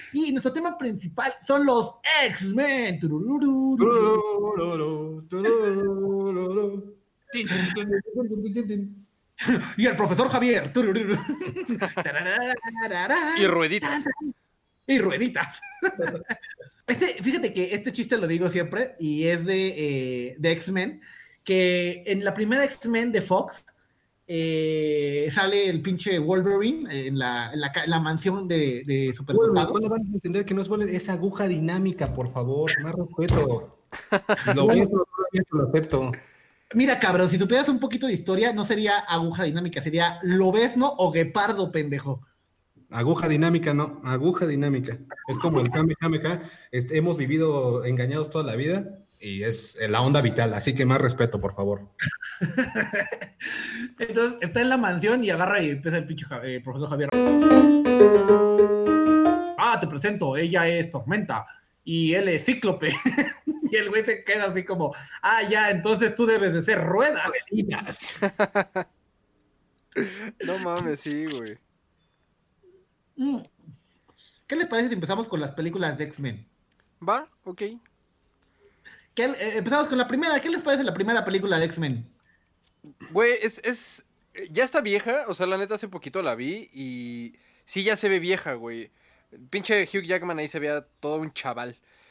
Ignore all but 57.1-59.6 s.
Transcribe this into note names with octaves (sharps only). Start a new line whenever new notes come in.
B3
D4
D#4
C4
D4
B3
G#3
G3
G#3
G#3
D#4
D#4
F4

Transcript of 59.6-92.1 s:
Ah, te presento, ella es Tormenta y él es Cíclope. y el güey se queda así como, ah, ya, entonces tú debes de ser ruedas. No mames, sí, güey. Mm. ¿Qué les parece si empezamos con las películas de X-Men? Va, ok. ¿Qué- eh, empezamos con la primera. ¿Qué les parece la primera película de X-Men? Güey, es, es. Ya está vieja, o sea, la neta hace poquito la vi y. Sí, ya se ve vieja, güey. Pinche Hugh Jackman ahí se veía todo un chaval.